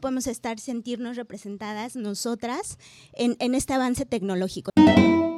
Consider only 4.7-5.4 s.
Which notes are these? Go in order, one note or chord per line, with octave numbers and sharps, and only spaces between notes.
D#4
E5
E4